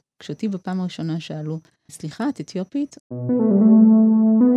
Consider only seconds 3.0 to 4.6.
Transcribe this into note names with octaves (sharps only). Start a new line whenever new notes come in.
B2
B3
A3
G3
A3
B3